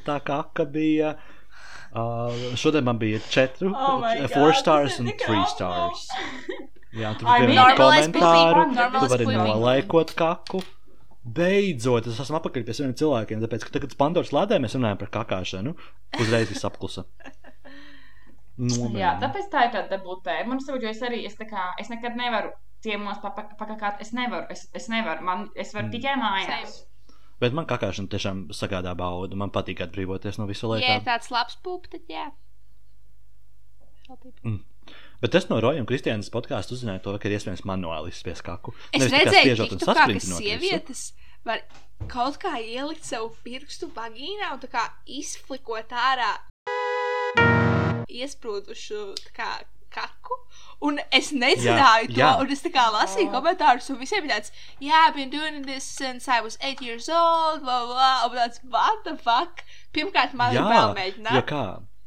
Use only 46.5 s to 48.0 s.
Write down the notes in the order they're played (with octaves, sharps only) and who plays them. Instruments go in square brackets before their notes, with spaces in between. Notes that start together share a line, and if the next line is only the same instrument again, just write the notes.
[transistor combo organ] G#4 B4
[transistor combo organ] F#2 D#3 E3 [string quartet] A#2 [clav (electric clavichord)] A#4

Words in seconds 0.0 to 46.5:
tā kaka bija. Uh, šodien man bija četri, Oh my God, four tas stars un tik three awful. stars. Jā, tur I bija komentāru, pudding, tu vari nolaikot kaku. Beidzot, es esmu atpakaļ pie saviem cilvēkiem, tāpēc, ka tagad Pandoras lādē mēs runājam par kakāšanu, uzreiz viss apklusa. Nomēr. Jā, tāpēc tā ir tāda debutē. Man savā es arī, es, tā kā, es nekad nevaru ciemos pakakāt. Es nevaru, es, es nevaru, man, es varu Mm. tikai mājās. Bet man kakāšana tiešām sagādā baudu, man patīk atbrīvoties no visu Ja ir tāds labs pup, tad jā. Bet es no Roja un Kristiānas podkāstu uzzināju to, ka ir iespējams manuāli izspiest kaku. Es Nevis redzēju, ka saspringzinot visu. sievietes var kaut kā ielikt savu pirkstu vagīnā un tā kā izflikot ārā